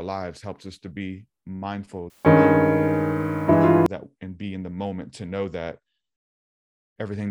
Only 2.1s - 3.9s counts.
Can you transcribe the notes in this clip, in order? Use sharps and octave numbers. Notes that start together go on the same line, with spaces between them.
G2 D#3 G#3 C#4
G2 E3 G#3 E4
F4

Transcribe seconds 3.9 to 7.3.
that and be in the moment to know that everything